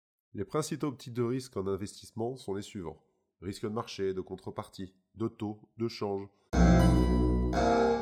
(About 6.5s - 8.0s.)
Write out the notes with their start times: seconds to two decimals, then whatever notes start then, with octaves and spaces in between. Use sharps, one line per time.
6.53 B1 F2 A2
6.80 B5
7.53 C2 A#2